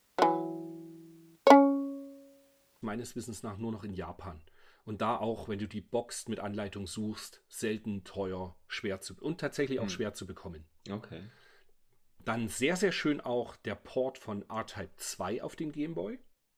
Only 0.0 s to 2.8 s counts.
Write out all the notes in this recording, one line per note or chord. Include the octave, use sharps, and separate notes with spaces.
E3 F#3
C#4 C#5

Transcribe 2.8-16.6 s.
meines Wissens nach nur noch in Japan. Und da auch, wenn du die Box mit Anleitung suchst, selten teuer, schwer zu und tatsächlich auch schwer zu bekommen. Okay. Dann sehr, sehr schön auch der Port von R-Type 2 auf den Gameboy.